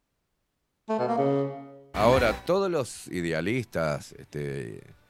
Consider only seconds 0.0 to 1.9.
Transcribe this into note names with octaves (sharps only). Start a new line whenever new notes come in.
A3
B2
A#3
C#3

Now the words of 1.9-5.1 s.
Ahora, todos los idealistas este,